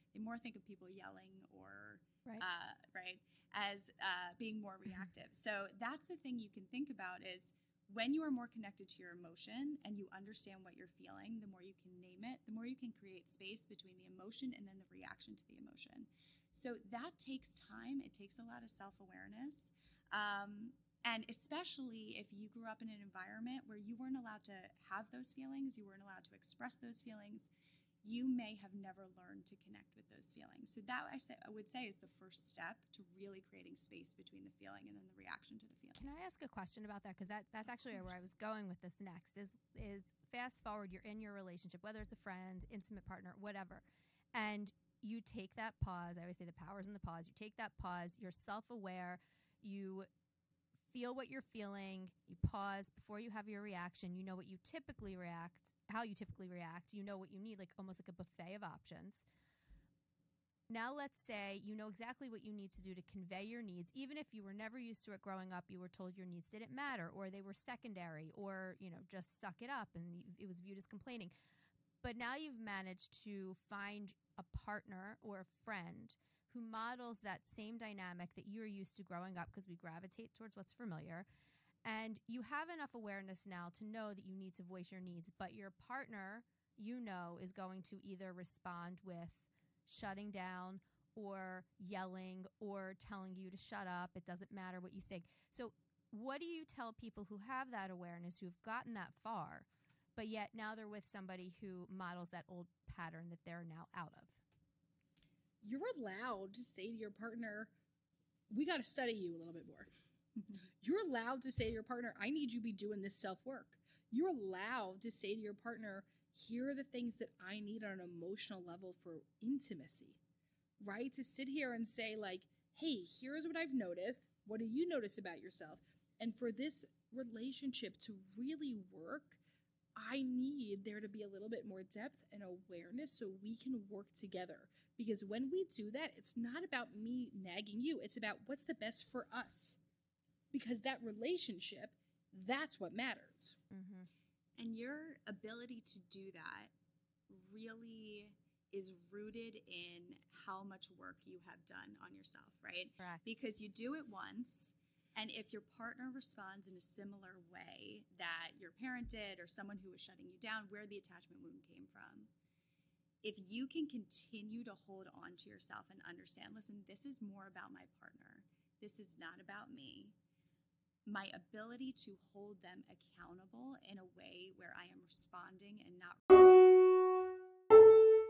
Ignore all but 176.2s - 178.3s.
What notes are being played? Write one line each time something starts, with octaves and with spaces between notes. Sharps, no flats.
F#4
A4